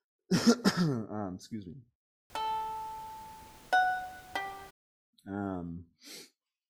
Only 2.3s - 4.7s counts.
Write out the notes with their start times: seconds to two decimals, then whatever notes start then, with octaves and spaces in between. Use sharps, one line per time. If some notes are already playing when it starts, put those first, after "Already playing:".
2.35 A4
3.73 F#5
4.35 G4